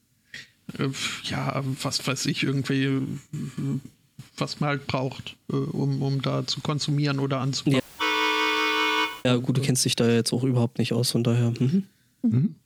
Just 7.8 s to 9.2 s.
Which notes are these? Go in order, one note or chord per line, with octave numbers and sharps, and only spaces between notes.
D#4 A4 B4 B5 C#6 D6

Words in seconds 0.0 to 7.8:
Ja, ja, was weiß ich, irgendwie, was man halt braucht, um, um da zu konsumieren oder anzubauen.